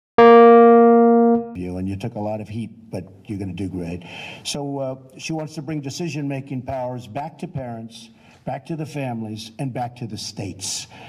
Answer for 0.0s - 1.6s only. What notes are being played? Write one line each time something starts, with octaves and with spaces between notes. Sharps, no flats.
A#3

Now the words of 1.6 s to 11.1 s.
you. And you took a lot of heat, but you're going to do great. So uh, she wants to bring decision making powers back to parents, back to the families, and back to the states